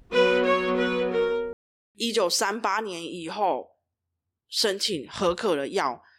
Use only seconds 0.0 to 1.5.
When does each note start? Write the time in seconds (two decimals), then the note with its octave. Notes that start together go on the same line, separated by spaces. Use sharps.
0.13 F#3 B3 B4
0.46 C#5
0.78 B4
1.10 A#4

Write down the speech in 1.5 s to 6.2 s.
一九三八年以后申请核可的药，